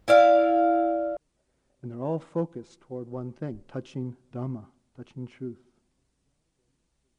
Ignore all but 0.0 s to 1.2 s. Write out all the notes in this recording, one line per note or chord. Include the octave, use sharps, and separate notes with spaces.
E4 D5 F5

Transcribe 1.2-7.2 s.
And they're all focused toward one thing, touching Dhamma, touching truth.